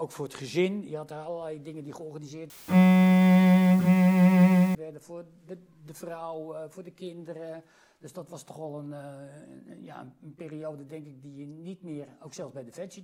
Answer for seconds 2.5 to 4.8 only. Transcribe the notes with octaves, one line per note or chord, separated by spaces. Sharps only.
F#3
F#3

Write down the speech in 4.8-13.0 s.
werden voor de, de vrouw, eh, voor de kinderen. Dus dat was toch wel een, eh, een- ja, een periode, denk ik, die je niet meer, ook zelfs bij Defensie,